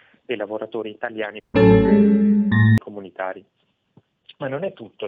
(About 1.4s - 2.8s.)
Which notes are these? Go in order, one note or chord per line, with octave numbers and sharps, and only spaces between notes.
A1 A2 F#3 C#4 A4 A5
G3 G#3
A2 A6 A#6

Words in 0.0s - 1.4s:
dei lavoratori italiani